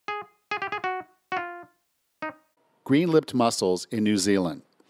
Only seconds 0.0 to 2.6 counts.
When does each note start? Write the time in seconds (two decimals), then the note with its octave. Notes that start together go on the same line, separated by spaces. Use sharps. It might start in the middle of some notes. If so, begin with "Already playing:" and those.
0.08 G#4
0.51 G#4
0.62 G4
0.72 G#4
0.84 F#4
1.32 F#4
1.37 F4
2.22 D#4